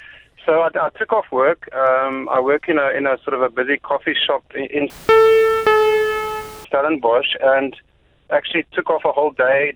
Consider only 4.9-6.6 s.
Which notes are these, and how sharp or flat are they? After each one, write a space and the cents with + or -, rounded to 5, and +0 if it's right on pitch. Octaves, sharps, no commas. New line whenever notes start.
A4 +15
A4 -40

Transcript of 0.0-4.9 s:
so I, I took off work. Um, I work in a in a sort of a busy coffee shop in, in